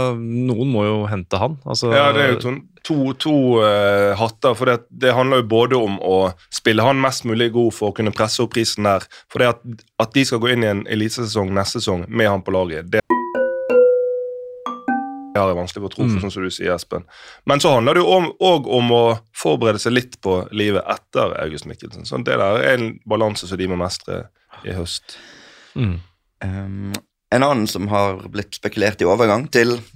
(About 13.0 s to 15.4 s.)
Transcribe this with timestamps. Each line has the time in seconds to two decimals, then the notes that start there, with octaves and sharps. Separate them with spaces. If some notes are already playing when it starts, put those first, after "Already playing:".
13.10 F4
13.35 C5
13.70 B4
14.66 D6
14.88 C#4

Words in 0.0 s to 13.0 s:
noen må jo hente han. Altså, Ja, det er jo to, to, to uh, hatter. For det, det handler jo både om å spille han mest mulig god for å kunne presse opp prisen der. For det at, at de skal gå inn i en elitesesong neste sesong med han på laget, det